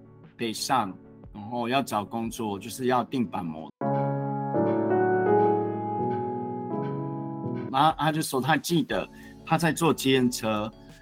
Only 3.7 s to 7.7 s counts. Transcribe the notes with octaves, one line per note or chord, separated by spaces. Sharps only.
C#3 G#3 C#4
A2 F#3 D4
F#4
A2 G#3 G#4
B2 F#3
C#3 E3 G#3 E4
B2 F#3